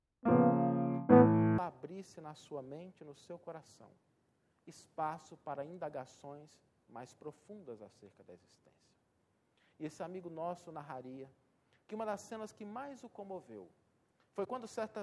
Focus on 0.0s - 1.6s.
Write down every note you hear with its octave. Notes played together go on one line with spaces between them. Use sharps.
C#3 F3 A#3 B3
A2 E3 A3 B3